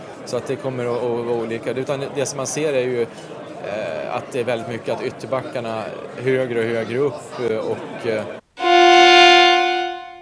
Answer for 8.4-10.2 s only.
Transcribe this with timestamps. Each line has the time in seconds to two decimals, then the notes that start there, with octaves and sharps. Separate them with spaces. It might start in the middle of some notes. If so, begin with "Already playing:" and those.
8.61 F4 F#5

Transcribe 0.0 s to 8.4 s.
Så att det kommer att, att vara olika. Utan det som man ser är ju eh, att det är väldigt mycket att ytterbackarna högre och högre upp eh, och eh,